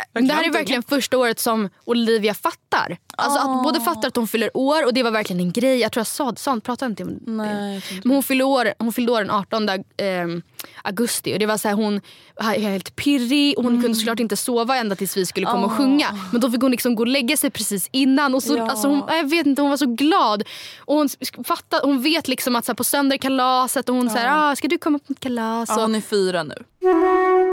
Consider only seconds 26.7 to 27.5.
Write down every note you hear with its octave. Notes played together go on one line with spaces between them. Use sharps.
F#4
E4
F#4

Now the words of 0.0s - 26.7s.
Men det här är verkligen första året som Olivia fattar. Alltså att både fattar att hon fyller år och det var verkligen en grej. Jag tror jag sa, sa pratade inte om det. Nej, Men hon fyllde år, hon fyllde år den 18 ehm, augusti och det var så här, hon var helt pirrig och hon Mm. kunde såklart inte sova ända tills vi skulle komma och sjunga. Men då fick hon liksom gå och lägga sig precis innan. Och så, Ja. alltså hon, jag vet inte, hon var så glad. Och hon, fattar, hon vet liksom att så här, på söndag är kalaset och hon ja. säger ah, ska du komma på mitt kalas? Ja, hon är fyra nu.